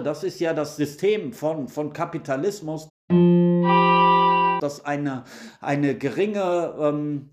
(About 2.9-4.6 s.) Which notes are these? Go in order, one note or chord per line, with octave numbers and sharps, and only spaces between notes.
F3
G4 B5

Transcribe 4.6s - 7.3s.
dass eine, eine, geringe, ähm,